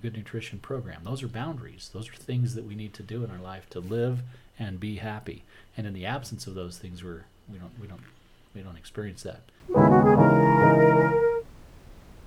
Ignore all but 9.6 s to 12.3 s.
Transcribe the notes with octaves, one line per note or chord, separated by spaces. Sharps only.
F#4
D#2 C#3 G#3 B3 E4
F#4
G#4
C#3 E3 G#3 D#4 A#4
C#3 E3 G#3 D#4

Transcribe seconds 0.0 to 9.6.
good nutrition program. Those are boundaries. Those are things that we need to do in our life to live and be happy. And in the absence of those things, we're we don't we don't we don't experience that.